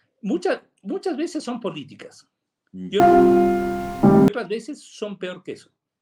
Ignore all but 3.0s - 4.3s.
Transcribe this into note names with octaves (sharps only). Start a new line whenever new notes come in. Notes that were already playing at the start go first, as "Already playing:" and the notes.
Already playing: C3 G3 F4 F5
C3 D#3 G3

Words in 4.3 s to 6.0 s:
otras veces son peor que eso.